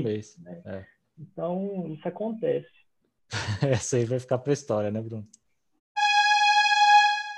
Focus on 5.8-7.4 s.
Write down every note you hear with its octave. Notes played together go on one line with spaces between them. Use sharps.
G#5